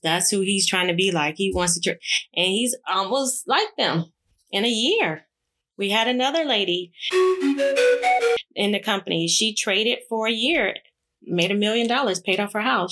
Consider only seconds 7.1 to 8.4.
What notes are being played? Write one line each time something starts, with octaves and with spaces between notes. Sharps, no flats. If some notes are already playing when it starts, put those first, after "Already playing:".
F#4
C#4
C#5
B4
F#5
A#4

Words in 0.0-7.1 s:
That's who he's trying to be like. He wants to, tra- and he's almost like them in a year. We had another lady